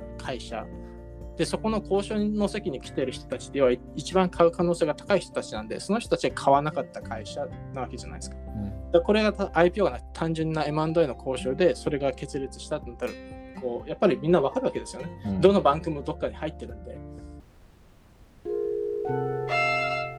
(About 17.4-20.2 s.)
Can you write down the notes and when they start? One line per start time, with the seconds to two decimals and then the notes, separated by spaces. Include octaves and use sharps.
18.45 F4 G#4 A#4
19.05 C3 A4 F#5
19.49 D#5 F5 E6